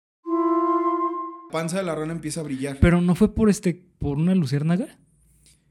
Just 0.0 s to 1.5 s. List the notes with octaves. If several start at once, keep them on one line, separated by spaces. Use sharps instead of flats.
E4 F4 C6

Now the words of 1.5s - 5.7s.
panza de la rana empieza a brillar. Pero no fue por este, por una luciérnaga.